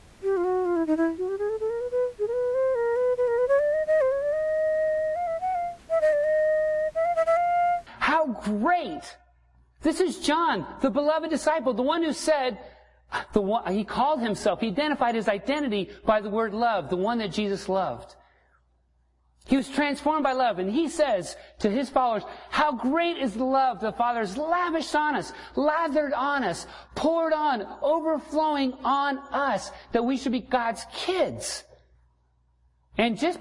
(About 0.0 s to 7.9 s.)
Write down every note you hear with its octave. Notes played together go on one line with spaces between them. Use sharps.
G4
F4
F#4
F4
E4
D#4
E4
F#4
G4
G#4
A4
A4
A#4
B4
B4
G#4
A#4
B4
C5
A#4
B4
B4
A#4
B4
C#5
D5
D#5
D#5
C5
C#5
D5
D#5
F5
E5
F#5
F5
E5
D#5
D5
D#5
E5
F5
E5
E5
F5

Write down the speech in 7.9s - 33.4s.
How great! This is John, the beloved disciple, the one who said, the one, he called himself, he identified his identity by the word love, the one that Jesus loved. He was transformed by love, and he says to his followers, how great is the love the Father has lavished on us, lathered on us, poured on, overflowing on us, that we should be God's kids. And just